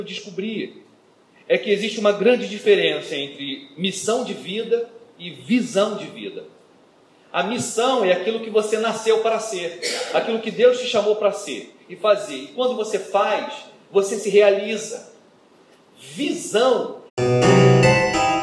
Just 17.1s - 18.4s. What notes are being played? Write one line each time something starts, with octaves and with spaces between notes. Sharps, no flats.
B2
C3 E3 F#3 D#4 F#4
C5 F#5 A5 B5
D#4 E4 G5